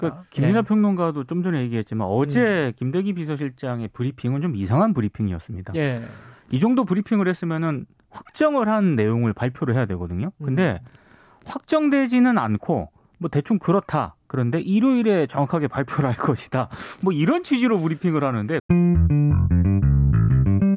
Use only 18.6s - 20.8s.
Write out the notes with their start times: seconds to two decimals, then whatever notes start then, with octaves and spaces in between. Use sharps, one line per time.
18.70 F3
18.95 E2
19.10 D3
19.31 F1
19.51 F2
19.65 G2
19.82 C#2
20.13 A1
20.30 C2
20.46 G2
20.62 G3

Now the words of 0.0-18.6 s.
그러니까 김민하 예. 평론가도 좀 전에 얘기했지만 어제 김대기 비서실장의 브리핑은 좀 이상한 브리핑이었습니다. 예. 이 정도 브리핑을 했으면은 확정을 한 내용을 발표를 해야 되거든요. 근데 음. 확정되지는 않고 뭐 대충 그렇다. 그런데 일요일에 정확하게 발표를 할 것이다. 뭐 이런 취지로 브리핑을 하는데